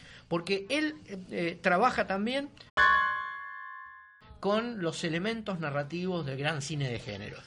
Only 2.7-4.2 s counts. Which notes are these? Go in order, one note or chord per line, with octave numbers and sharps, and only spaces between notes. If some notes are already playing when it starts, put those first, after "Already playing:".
C6 C#6 F#6 G#6 A6